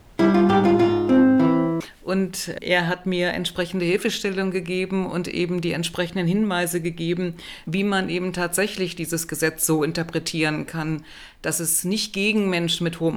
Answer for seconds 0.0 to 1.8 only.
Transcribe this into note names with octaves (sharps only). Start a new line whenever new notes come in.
G3 E4
F4
G#2 G4
F4
G#2 F4
C4
E3